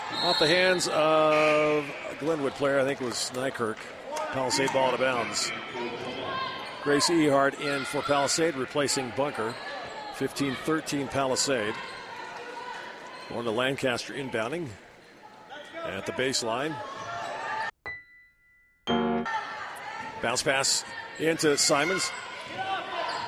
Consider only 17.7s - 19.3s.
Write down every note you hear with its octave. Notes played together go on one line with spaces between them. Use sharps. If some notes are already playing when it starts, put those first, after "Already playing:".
B6
D#2 F#3 A#3 G7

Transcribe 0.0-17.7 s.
off the hands of a Glenwood player, I think it was Nykirk. Palisade ball out of bounds. Grace Ehart in for Palisade, replacing Bunker. 15 13 Palisade. To Lancaster inbounding at the baseline.